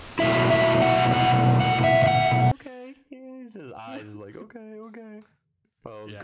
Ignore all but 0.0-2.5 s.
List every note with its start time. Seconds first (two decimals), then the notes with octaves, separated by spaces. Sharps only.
0.19 B2 F#3 A3 E4 E5
0.50 E5
0.82 F#5
1.13 F#5
1.60 F#5
1.84 E5
2.04 E5
2.07 F#5